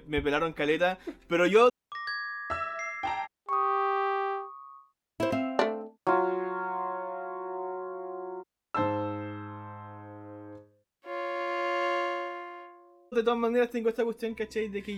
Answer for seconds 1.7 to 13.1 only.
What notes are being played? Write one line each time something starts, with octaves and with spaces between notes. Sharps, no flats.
D6 A#6
G#6
E5 E6
C7
G5 A5 A#5
G4 C#6 D#6
E4 C5
C4 E5 F5
A3 D4
F#3 F4
G#2 C5 A5 E6
F4 C#5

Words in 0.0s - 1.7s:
me pelaron caleta. Pero yo,